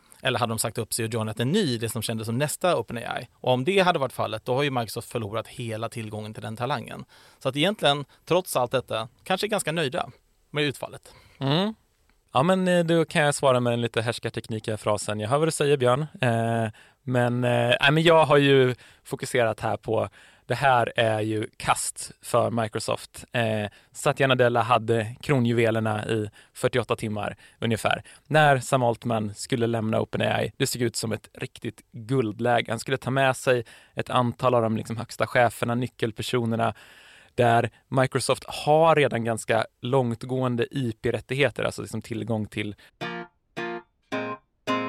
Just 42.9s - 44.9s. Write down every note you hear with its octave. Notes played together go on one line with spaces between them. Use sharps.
F3 A#3 F4
F3 A#3 F4
A#2 G#3 C4
A#2 G#3 C4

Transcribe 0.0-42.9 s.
Eller hade de sagt upp sig och joinat en ny, det som kändes som nästa OpenAI? Och om det hade varit fallet, då har ju Microsoft förlorat hela tillgången till den talangen. Så att egentligen, trots allt detta, kanske ganska nöjda med utfallet. Mm. Ja, men eh, då kan jag svara med en lite härskarteknik i frasen. Jag hör vad du säger Björn. Eh, men, eh, men jag har ju fokuserat här på det här är ju kast för Microsoft. Eh, Satya Nadella hade kronjuvelerna i 48 timmar ungefär. När Sam Altman skulle lämna OpenAI, det såg ut som ett riktigt guldläge. Han skulle ta med sig ett antal av de liksom högsta cheferna, nyckelpersonerna där Microsoft har redan ganska långtgående IP-rättigheter, alltså liksom tillgång till